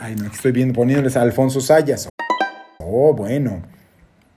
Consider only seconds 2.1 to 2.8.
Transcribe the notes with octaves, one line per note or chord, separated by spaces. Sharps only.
A#5
B5
G5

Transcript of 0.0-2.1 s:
Ay, no, estoy viendo poniéndoles a Alfonso Sayas.